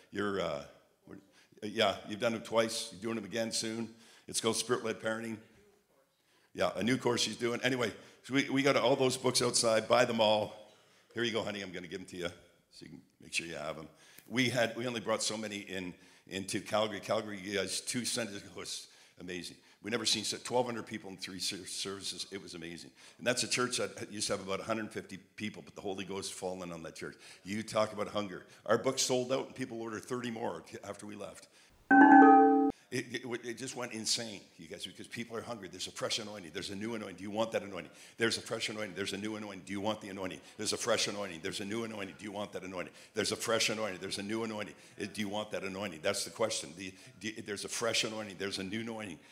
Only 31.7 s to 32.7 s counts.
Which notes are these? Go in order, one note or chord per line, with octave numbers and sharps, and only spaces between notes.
C#4
D#4
C#4
A4